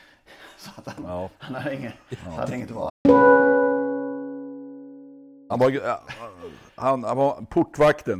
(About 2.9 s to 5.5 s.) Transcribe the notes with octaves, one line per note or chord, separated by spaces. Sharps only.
C#4 B4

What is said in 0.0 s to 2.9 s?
Så att han, han hade inget, hade inget val.